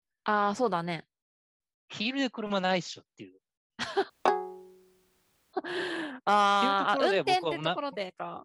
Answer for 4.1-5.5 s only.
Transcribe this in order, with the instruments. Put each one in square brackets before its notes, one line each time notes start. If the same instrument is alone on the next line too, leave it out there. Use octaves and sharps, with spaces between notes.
[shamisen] F#3 G#4